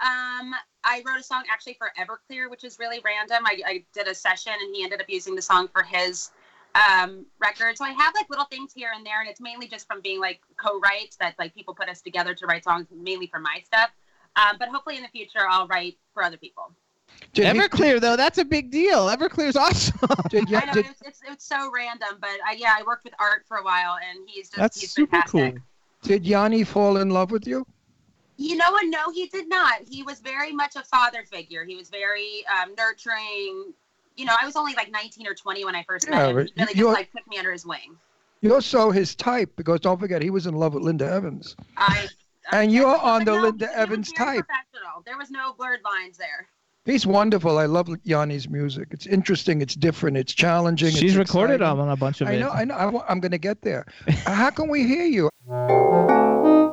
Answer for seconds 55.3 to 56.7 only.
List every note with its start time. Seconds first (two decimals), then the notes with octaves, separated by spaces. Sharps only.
55.43 B2
55.69 D2 G4 G5
55.90 F3
56.09 A3 C4 G#5 A5
56.42 D#4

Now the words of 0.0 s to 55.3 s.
Um, I wrote a song actually for Everclear, which is really random. I, I did a session and he ended up using the song for his um, record. So I have like little things here and there, and it's mainly just from being like co-writes that like people put us together to write songs mainly for my stuff. Um, but hopefully in the future I'll write for other people. Did he- Everclear though, that's a big deal. Everclear's awesome. Did, I know did, it's, it's it's so random, but I, yeah, I worked with Art for a while, and he's just That's he's super fantastic. cool. did Yanni fall in love with you? You know what? No, he did not. He was very much a father figure. He was very um, nurturing. You know, I was only like 19 or 20 when I first Yeah, met him. but He really just you're- like took me under his wing. You're so his type because don't forget he was in love with Linda Evans. I. And you're but on the no, Linda Evans type. Professional. There was no blurred lines there. He's wonderful. I love Yanni's music. It's interesting. It's different. It's challenging. She's it's recorded on a bunch of I it. know. I know. I, wa- I'm going to get there. how can we hear you?